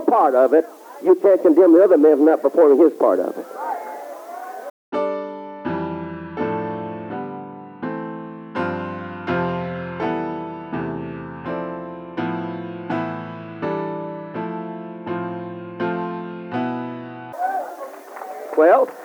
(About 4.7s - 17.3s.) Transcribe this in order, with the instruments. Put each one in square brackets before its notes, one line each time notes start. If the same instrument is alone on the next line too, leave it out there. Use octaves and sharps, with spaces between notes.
[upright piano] G3 D4 A4 D5
F2 E3 G3
A2 F3 A3 D4 A4
D3 G3 B3
E3 A3 C4
G2 F3 C4 F4
F2 C3 F3 C4 F4
E3 G3 B3 E4 A4
E2 C3 E3 A3
F3 C4 E4 A4 D5
A2 F3 B3 E4
A2 E3 B3 E4
E3 G3 D4 A4 D5
F3 A3 E4
A2 F3 C4 F4
F3 A3 C4 F4
B2 B3 E4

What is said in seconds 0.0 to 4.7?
part of it, you can't condemn the other man for not performing his part of it.